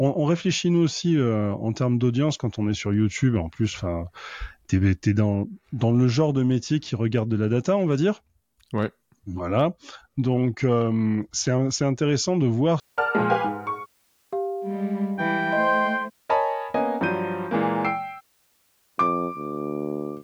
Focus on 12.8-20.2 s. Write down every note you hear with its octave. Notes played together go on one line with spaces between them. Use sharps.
A#4 D5 F#5 A5 F6
A#2 F3 G#3
G4 B4 F5 G5 G#5
G#2
C#6
G4 F5
G3 G#3
E3 G3 G5
A3 C5 D#5 C6
A#4 C#5 D#5 G#5 A5 B5
A#3 B3 C#4 D#5 G#5
G2 F3 F#3 G6 D#7
A#2 E3 G#3 A#3
G5 E6 C7 D7
F2 D6
D2